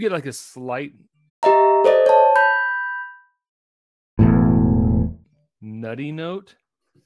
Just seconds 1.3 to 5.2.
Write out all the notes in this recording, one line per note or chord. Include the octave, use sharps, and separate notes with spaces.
G4 D#5 E5 A#5
A4 C5 D5 D#5
C#5 A5
B5 G6
E1 E2 A2